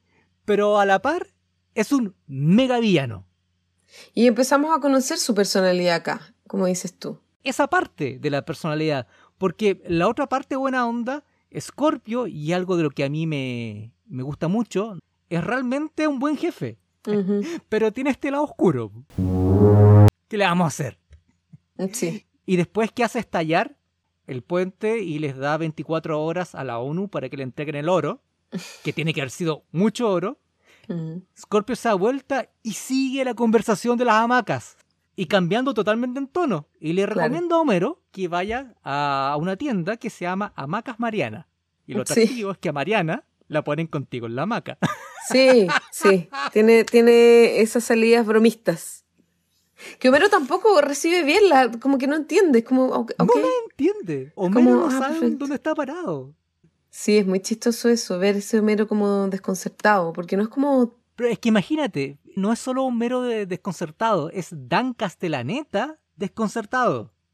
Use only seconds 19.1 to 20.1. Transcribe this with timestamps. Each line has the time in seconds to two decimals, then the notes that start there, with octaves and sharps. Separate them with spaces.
19.18 F#2
19.48 G2
19.56 G#2